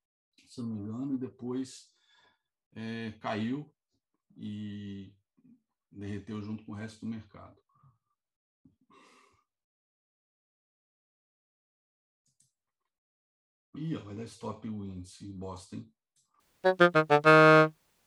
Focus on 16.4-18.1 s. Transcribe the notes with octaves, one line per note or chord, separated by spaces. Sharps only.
F#3
F3
D#3
D3
D#3